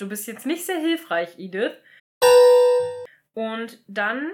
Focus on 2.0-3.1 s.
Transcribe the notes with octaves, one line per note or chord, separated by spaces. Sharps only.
B4 G5 A5 A#5